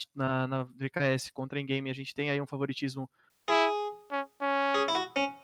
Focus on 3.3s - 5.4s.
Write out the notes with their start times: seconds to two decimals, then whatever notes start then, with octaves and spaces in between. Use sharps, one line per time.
3.48 E4 G#4
4.11 C#4
4.42 C#4
4.74 G#4
4.88 E4
4.95 F#4
5.16 C#4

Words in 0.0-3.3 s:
na, na VKS contra a Game a gente tem aí um favoritismo